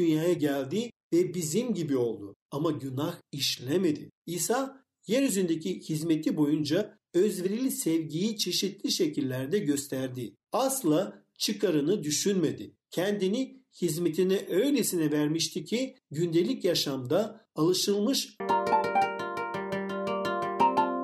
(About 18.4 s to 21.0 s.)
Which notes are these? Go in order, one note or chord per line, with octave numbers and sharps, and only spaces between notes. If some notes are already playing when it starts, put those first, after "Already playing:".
Already playing: G3 A#3
F4 A#5
A#4
A5
A#4
G5
A#4
F4
A#4
G3
G3
F4
A#3
F4
G3
C4 A#5
F4 A5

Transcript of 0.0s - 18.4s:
dünyaya geldi ve bizim gibi oldu. Ama günah işlemedi. İsa yeryüzündeki hizmeti boyunca özverili sevgiyi çeşitli şekillerde gösterdi. Asla çıkarını düşünmedi. Kendini hizmetine öylesine vermişti ki gündelik yaşamda alışılmış